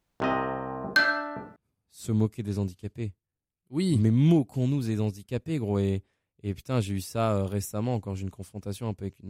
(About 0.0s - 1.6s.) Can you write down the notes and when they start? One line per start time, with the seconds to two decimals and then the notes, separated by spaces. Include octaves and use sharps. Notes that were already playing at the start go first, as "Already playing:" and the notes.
0.20 C2 C3 D#5
0.96 D4 E5 G6